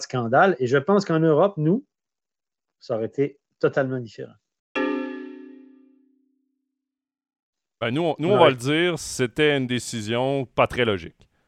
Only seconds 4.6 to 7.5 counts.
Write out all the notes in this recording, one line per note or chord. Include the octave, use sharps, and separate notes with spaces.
C4 D4 F#4 G#4 C5